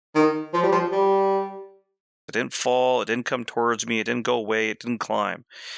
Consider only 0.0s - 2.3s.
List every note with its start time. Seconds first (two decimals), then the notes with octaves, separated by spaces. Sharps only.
0.16 D#3
0.54 F3
0.63 G3
0.72 F3
0.92 G3